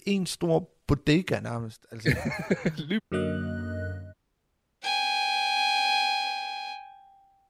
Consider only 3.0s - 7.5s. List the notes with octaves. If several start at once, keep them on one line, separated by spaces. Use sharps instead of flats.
F#2 D3 F#3 A#3 D#5 F#6
G5 G#5